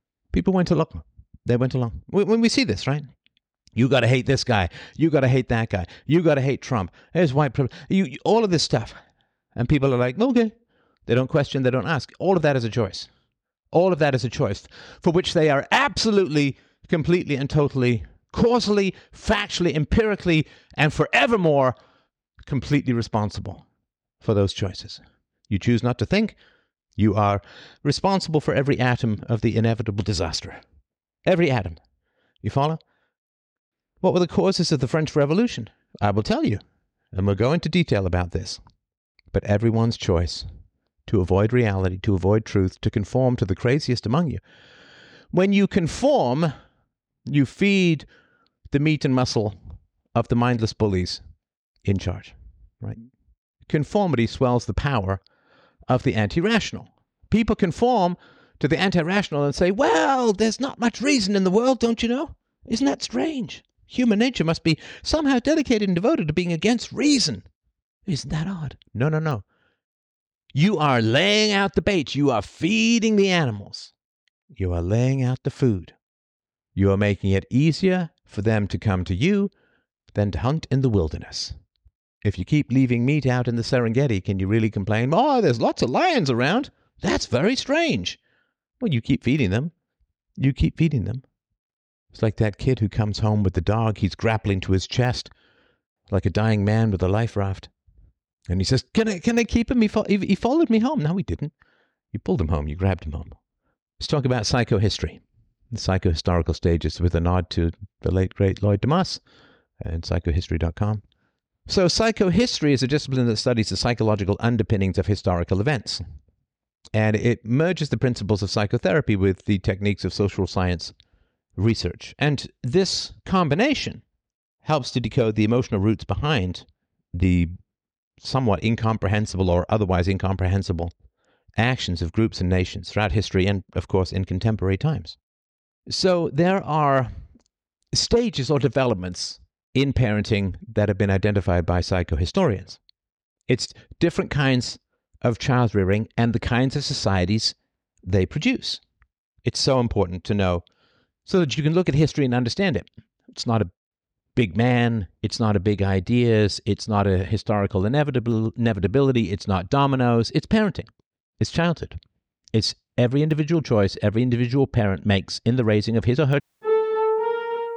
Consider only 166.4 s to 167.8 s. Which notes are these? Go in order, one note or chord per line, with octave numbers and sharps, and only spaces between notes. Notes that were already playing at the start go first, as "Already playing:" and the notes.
A4
A#4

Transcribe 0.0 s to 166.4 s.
People went along. They went along. When we see this, right? You got to hate this guy. You got to hate that guy. You got to hate Trump. There's white privilege. You, you, all of this stuff. And people are like, okay. They don't question, they don't ask. All of that is a choice. All of that is a choice for which they are absolutely, completely, and totally, causally, factually, empirically, and forevermore completely responsible for those choices. You choose not to think, you are responsible for every atom of the inevitable disaster. Every atom. You follow? What were the causes of the French Revolution? I will tell you, and we'll go into detail about this. But everyone's choice to avoid reality, to avoid truth, to conform to the craziest among you. When you conform, you feed the meat and muscle of the mindless bullies in charge, right? conformity swells the power of the anti rational. People conform to the anti rational and say, well, there's not much reason in the world, don't you know? Isn't that strange? Human nature must be somehow dedicated and devoted to being against reason. Isn't that odd? No, no, no. You are laying out the bait. You are feeding the animals. You are laying out the food. You are making it easier for them to come to you than to hunt in the wilderness. If you keep leaving meat out in the Serengeti, can you really complain? Oh, there's lots of lions around. That's very strange. Well, you keep feeding them. You keep feeding them. It's like that kid who comes home with the dog he's grappling to his chest, like a dying man with a life raft. And he says, Can I, can I keep him? He, fo- he, followed me home. No, he didn't. You pulled him home. You grabbed him home. Let's talk about psychohistory, psychohistorical stages with a nod to the late, great Lloyd deMause and psychohistory.com. So, psychohistory is a discipline that studies the psychological underpinnings of historical events. And it merges the principles of psychotherapy with the techniques of social science research. And this combination helps to decode the emotional roots behind the somewhat incomprehensible or otherwise incomprehensible actions of groups and nations throughout history and, of course, in contemporary times. So there are stages or developments in parenting that have been identified by psychohistorians. It's different kinds of child rearing and the kinds of societies they produce. It's so important to know so that you can look at history and understand it. It's not a big man, it's not a big ideas, it's not a historical inevitability, it's not dominoes, it's parenting. It's childhood. It's every individual choice every individual parent makes in the raising of his or her